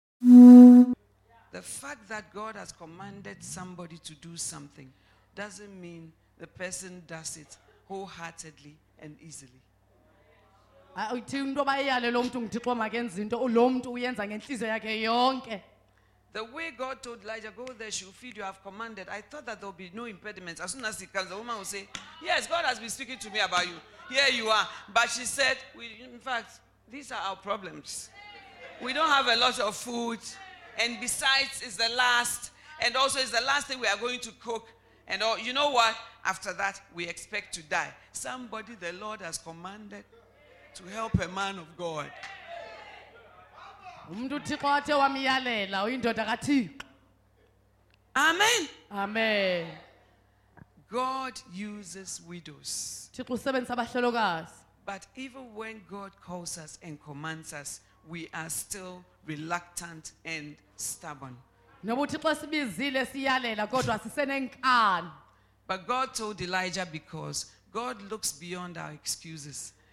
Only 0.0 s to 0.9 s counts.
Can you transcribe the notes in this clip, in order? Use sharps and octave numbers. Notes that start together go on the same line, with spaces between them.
B3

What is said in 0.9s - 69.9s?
The fact that God has commanded somebody to do something doesn't mean the person does it wholeheartedly and easily. ayithi into bayiyale lo mntu ngithixo makenza into lo mntu uyenza ngentliziyo yakhe yonke The way God told Elijah, Go there, she'll feed you, I've commanded. I thought that there'll be no impediments. As soon as he comes, the woman will say, Yes, God has been speaking to me about you. here you are. But she said, we, in fact, these are our problems. We don't have a lot of food. And besides, it's the last. And also, it's the last thing we are going to cook. And all, you know what? After that, we expect to die. Somebody the Lord has commanded to help a man of God. umuntu uthixo athe wamyalela uyindoda kathixo Amen. amen God uses widows. thixo usebenzisa abahlolokazi But even when God calls us and commands us, we are still reluctant and stubborn. Sibizile siyalela kodwa sisenenkani But God told Elijah because God looks beyond our excuses